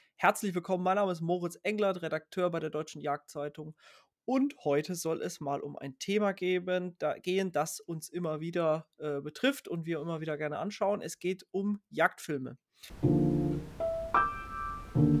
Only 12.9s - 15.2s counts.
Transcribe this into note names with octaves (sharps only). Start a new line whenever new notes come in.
D#2 D3 D#3 F3
E5
D6 E6 G6
D#2 D3 D4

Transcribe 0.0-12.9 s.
Herzlich willkommen, mein Name ist Moritz Englert, Redakteur bei der Deutschen Jagdzeitung und heute soll es mal um ein Thema geben, da, gehen, das uns immer wieder äh, betrifft und wir immer wieder gerne anschauen. Es geht um Jagdfilme.